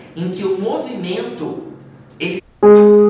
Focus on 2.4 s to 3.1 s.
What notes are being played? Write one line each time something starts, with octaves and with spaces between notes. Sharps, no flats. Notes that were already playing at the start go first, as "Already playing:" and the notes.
G#3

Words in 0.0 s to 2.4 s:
em que o movimento ele